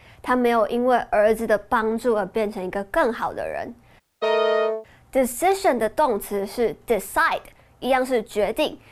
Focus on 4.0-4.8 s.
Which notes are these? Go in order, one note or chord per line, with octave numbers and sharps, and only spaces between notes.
A3 A#4 D#5